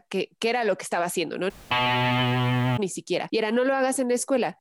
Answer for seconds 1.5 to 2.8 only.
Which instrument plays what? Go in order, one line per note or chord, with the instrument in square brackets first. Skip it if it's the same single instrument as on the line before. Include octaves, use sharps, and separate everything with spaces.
[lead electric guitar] B2